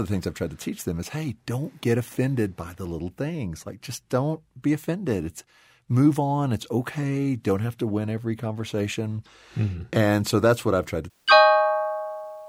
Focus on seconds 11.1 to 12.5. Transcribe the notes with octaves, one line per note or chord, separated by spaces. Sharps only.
D#5 G#5 C#6 D#6 G6 F#7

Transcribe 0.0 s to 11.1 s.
of the things I've tried to teach them is hey, don't get offended by the little things. Like, just don't be offended. It's move on. It's okay. Don't have to win every conversation. Mm-hmm. And so, that's what I've tried to